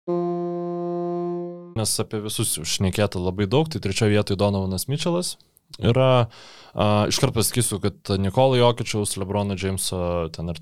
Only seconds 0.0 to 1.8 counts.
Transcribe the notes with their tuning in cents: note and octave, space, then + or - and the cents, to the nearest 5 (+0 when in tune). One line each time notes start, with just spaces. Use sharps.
F3 -5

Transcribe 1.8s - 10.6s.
nes apie visus užšnekėta labai daug, tai trečioje vietoje Donovanas Mitčelas yra uh, Uh, iškart pasakysiu, kad Nikolai Jokičiaus, Lebrono Jameso ten ar